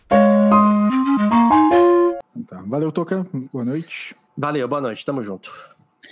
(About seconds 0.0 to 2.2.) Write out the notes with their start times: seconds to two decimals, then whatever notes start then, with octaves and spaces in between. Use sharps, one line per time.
0.11 G#3 C#5 F5
0.52 C6 D#6
0.91 C4
1.05 C#4
1.18 G#3
1.31 A#3 A#5 C#6
1.50 D#4 G#5 C6
1.71 F4 C#5 F5